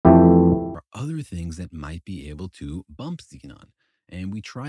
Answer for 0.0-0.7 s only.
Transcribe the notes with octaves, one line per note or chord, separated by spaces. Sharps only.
F2 E3 A3 E4 G4